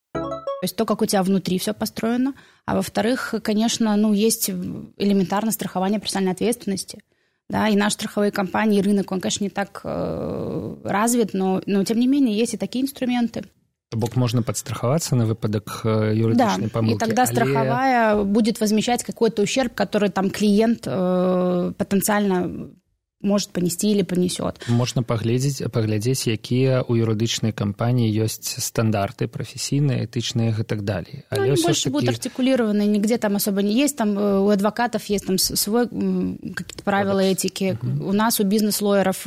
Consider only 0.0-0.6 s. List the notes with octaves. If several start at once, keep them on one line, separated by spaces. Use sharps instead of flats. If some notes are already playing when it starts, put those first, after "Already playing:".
C#2 C#3 E3 E5
C#5
E5
C#5